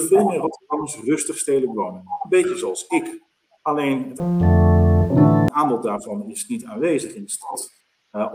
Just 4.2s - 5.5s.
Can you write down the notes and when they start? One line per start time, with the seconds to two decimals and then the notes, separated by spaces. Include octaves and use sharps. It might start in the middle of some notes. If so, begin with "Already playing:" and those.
Already playing: F3
4.40 F2 D3 A3
5.10 C3
5.16 A2 D3 E3 A3